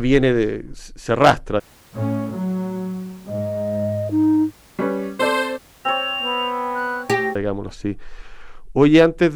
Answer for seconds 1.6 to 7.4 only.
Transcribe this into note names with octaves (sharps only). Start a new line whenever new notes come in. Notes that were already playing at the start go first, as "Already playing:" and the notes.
A2 C#4
F#3
G#2 D#5
D#4
G3 C#4 B4
C4 A4 C5 D5
C4 C#5 F7
B3
F#6
G4 A#6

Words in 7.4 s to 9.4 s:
digámoslo así. Oye, antes